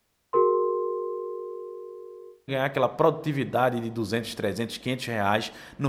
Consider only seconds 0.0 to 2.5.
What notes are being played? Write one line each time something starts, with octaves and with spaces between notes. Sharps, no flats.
F#4 G#4 A#4 C6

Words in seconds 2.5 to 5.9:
ganhar aquela produtividade de 200, 300, 500 reais no